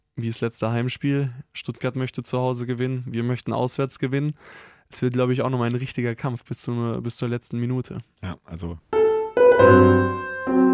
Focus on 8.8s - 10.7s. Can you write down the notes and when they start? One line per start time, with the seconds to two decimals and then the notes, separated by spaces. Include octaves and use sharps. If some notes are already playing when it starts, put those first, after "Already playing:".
8.93 A4
9.37 B4
9.52 B4
9.59 G2 F#3 C4 C5
10.47 F#3 C4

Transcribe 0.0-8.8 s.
wie das letzte Heimspiel. Stuttgart möchte zu Hause gewinnen, wir möchten auswärts gewinnen. Es wird, glaube ich, auch nochmal ein richtiger Kampf bis, zum, bis zur letzten Minute. Ja, also